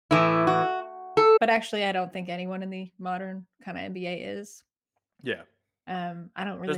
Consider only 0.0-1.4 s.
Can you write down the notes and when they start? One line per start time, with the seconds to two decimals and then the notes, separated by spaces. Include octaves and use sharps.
0.11 A2 E3 E4
0.47 F#4
1.17 A4